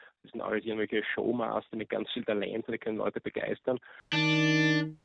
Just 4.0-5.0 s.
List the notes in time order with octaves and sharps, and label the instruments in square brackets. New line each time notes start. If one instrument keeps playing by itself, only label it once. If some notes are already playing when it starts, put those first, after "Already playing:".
[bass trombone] D#3 [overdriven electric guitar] D4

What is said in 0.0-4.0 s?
das sind alle irgendwelche Showmaster mit ganz viel Talent, die können Leute begeistern.